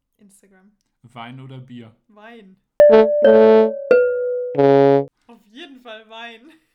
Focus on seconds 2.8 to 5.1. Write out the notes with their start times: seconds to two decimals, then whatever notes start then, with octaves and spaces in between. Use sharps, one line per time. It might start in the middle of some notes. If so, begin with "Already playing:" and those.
Already playing: D5
2.91 A3
3.24 A3 C#5
3.91 B4
4.57 C#3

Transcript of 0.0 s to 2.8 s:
Instagram. Wein oder Bier? Wein.